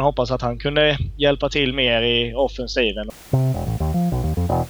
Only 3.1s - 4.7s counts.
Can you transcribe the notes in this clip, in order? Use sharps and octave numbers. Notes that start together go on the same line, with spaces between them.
C3
E1
A1
D#2
F3
B1
D#2
F2
E1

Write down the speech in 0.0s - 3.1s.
hoppats att han kunde hjälpa till mer i offensiven